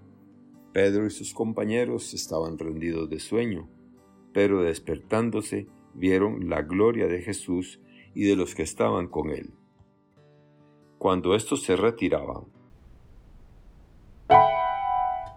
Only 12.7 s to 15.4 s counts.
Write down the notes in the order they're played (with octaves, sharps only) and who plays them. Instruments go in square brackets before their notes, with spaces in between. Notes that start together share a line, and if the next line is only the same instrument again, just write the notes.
[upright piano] E5 F#5 G5 B5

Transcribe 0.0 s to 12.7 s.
Pedro y sus compañeros estaban rendidos de sueño, pero despertándose vieron la gloria de Jesús y de los que estaban con él. Cuando estos se retiraban,